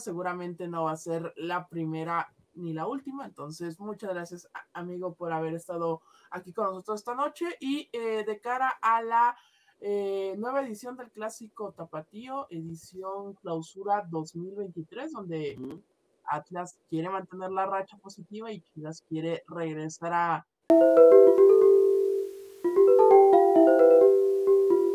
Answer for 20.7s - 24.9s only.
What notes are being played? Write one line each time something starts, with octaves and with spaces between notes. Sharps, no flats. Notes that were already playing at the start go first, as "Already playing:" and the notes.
Already playing: E4 E5
C5
B4
G4
F4
G4
A4
G4
F4
G4
B4
A4 A5
G4 G5
F4 F5
E4 E5
C5
B4
B4
G4
G4
F4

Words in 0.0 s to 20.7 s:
Seguramente no va a ser la primera ni la última. Entonces, muchas gracias, amigo, por haber estado aquí con nosotros esta noche. Y eh, de cara a la Eh, nueva edición del clásico Tapatío, edición clausura 2023, donde Atlas quiere mantener la racha positiva y Chivas quiere regresar a,